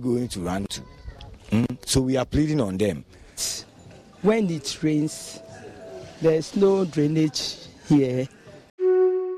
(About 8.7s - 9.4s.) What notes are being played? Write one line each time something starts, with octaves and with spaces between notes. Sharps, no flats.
F#4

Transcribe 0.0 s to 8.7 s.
going to run to? Mm? So we are pleading on them. when it rains, there's no drainage here,